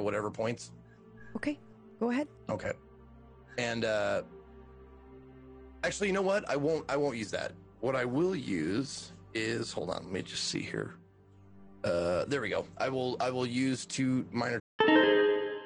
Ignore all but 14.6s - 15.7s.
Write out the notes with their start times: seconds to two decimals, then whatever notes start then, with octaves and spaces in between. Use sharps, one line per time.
14.80 A4
14.88 D#4
14.96 C5
15.03 G#4